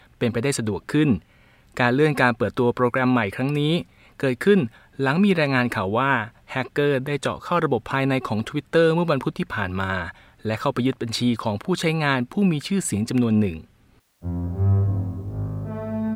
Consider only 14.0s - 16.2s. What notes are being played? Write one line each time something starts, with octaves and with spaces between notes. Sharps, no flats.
F2
G2
F1
G#1
A3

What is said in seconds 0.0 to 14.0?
เป็นไปได้สะดวกขึ้นการเลื่อนการเปิดตัวโปรแกรมใหม่ครั้งนี้เกิดขึ้นหลังมีรายงานข่าวว่า แฮกเกอร์ได้เจาะเข้าระบบภายในของ Twitter เมื่อวันพุธที่ผ่านมา และเข้าไปยึดบัญชีของผู้ใช้งานผู้มีชื่อเสียงจำนวนหนึ่ง